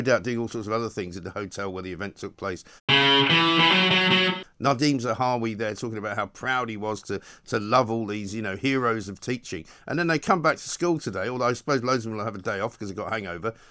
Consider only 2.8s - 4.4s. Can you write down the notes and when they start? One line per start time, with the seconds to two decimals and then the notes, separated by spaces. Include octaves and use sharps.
2.89 C#3
3.30 E3
3.59 E3
3.70 F#3
3.91 F#3
4.11 F#3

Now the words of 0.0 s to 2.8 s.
doubt doing all sorts of other things at the hotel where the event took place.